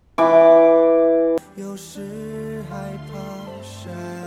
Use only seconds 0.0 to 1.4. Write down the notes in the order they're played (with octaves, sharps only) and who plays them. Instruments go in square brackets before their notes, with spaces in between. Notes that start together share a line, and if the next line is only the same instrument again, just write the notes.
[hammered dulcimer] E3 D6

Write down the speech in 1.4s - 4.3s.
有时害怕晒